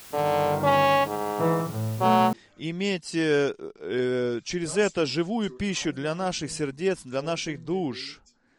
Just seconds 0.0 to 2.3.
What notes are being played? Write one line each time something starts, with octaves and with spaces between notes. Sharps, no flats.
G1 D3 D#3
C#4
G#2
E3
A2
B2 F#3 A3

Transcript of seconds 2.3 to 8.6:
иметь э, э, через это живую пищу для наших сердец, для наших душ.